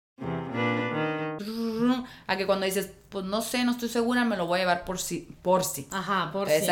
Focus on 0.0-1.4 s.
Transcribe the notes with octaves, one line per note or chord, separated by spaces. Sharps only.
E2 C3
A#2 D4 B4
D#3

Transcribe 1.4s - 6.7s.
a que cuando dices, pues no sé, no estoy segura, me lo voy a llevar por si, por si. Ajá, por Entonces, si.